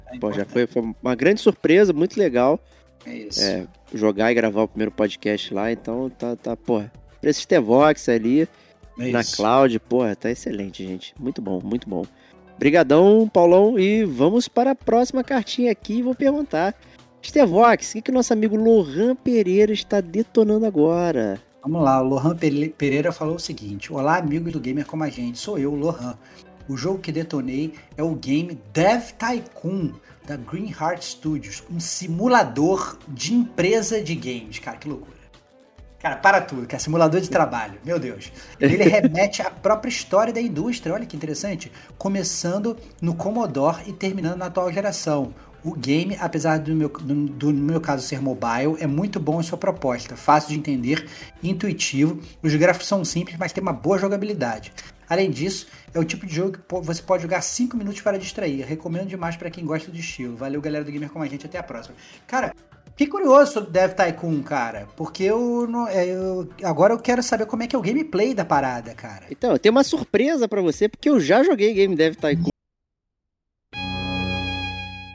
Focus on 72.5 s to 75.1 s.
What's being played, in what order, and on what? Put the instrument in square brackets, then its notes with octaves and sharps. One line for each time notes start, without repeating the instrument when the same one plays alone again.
[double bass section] B1 F#2 [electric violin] G#5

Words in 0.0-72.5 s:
É Pô, já foi, foi uma grande surpresa, muito legal. É isso. é, jogar e gravar o primeiro podcast lá, então tá, tá porra. Pra esse Stevox ali, É na cloud, porra, tá excelente, gente. Muito bom, muito bom. Brigadão, Paulão, e vamos para a próxima cartinha aqui vou perguntar. Stevox, o que, que nosso amigo Lohan Pereira está detonando agora? Vamos lá, o Lohan Pere- Pereira falou o seguinte: Olá, amigos do Gamer como a gente, sou eu, Lohan. O jogo que detonei é o game Dev Tycoon da Green Heart Studios, um simulador de empresa de games. Cara, que loucura. Cara, para tudo, cara, simulador de trabalho, meu Deus. Ele remete à própria história da indústria, olha que interessante. Começando no Commodore e terminando na atual geração. O game, apesar do meu, do, do meu caso ser mobile, é muito bom em sua proposta, fácil de entender, intuitivo. Os gráficos são simples, mas tem uma boa jogabilidade. Além disso, é o tipo de jogo que você pode jogar 5 minutos para distrair. Recomendo demais para quem gosta do estilo. Valeu, galera do Gamer com a gente. Até a próxima. Cara, fiquei curioso sobre Dev Tycoon, cara. Porque eu, não, é, eu- agora eu quero saber como é que é o gameplay da parada, cara. Então, eu tenho uma surpresa pra você, porque eu já joguei Game Dev Tycoon.